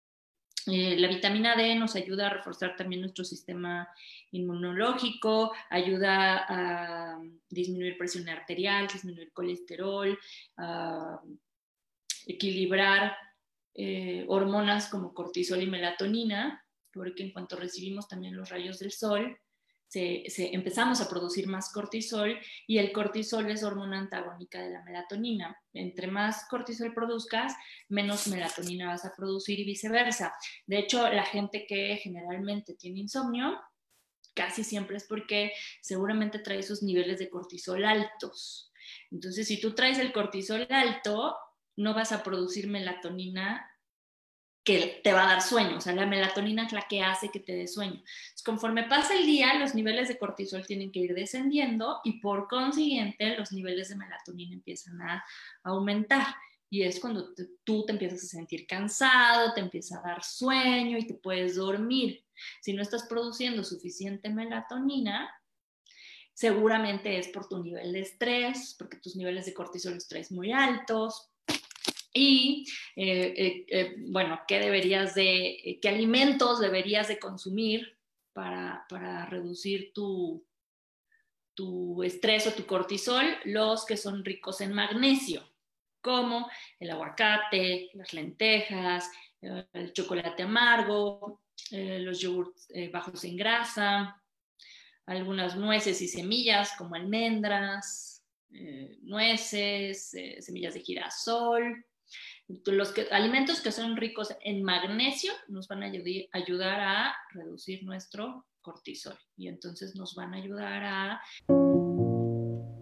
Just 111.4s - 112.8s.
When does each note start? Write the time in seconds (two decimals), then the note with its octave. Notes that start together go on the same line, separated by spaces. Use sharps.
111.49 F3 C#4
111.73 F3
111.98 A#2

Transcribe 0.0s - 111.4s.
eh, la vitamina D nos ayuda a reforzar también nuestro sistema inmunológico, ayuda a disminuir presión arterial, disminuir colesterol, a equilibrar eh, hormonas como cortisol y melatonina, porque en cuanto recibimos también los rayos del sol, se, empezamos a producir más cortisol y el cortisol es hormona antagónica de la melatonina. Entre más cortisol produzcas, menos melatonina vas a producir y viceversa. De hecho, la gente que generalmente tiene insomnio, casi siempre es porque seguramente trae sus niveles de cortisol altos. Entonces, si tú traes el cortisol alto, no vas a producir melatonina que te va a dar sueño, o sea, la melatonina es la que hace que te dé sueño. conforme pasa el día, los niveles de cortisol tienen que ir descendiendo y por consiguiente los niveles de melatonina empiezan a aumentar. Y es cuando tú te empiezas a sentir cansado, te empieza a dar sueño y te puedes dormir. Si no estás produciendo suficiente melatonina, seguramente es por tu nivel de estrés, porque tus niveles de cortisol los traes muy altos, y, eh, eh, eh, bueno, ¿qué deberías de, qué alimentos deberías de consumir para, para reducir tu, tu estrés o tu cortisol? Los que son ricos en magnesio, como el aguacate, las lentejas, el chocolate amargo, los yogurts bajos en grasa, algunas nueces y semillas como almendras, nueces, semillas de girasol, los alimentos que son ricos en magnesio nos van a ayudar a reducir nuestro cortisol y entonces nos van a ayudar a